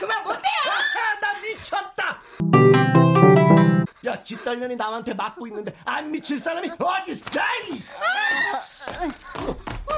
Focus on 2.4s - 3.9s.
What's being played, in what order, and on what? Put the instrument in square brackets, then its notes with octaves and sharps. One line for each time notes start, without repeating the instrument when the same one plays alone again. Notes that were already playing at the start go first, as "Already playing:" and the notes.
Already playing: [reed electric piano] E3 G3
[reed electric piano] B2 D3 [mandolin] G4
[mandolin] C4
[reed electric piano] C3 E3 [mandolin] C5
[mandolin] G4
[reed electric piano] D3 F#3
[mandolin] E4
[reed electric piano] E3 G3
[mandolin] C4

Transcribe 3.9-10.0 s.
야, 뒷달년이 남한테 맞고 있는데 안 미칠 사람이 어딨어? 이씨.